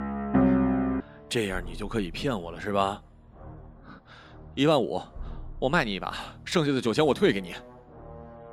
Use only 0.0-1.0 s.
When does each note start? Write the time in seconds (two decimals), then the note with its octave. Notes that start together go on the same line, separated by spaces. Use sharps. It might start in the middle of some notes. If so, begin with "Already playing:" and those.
Already playing: C#2
0.33 C2 C3 F#3 C4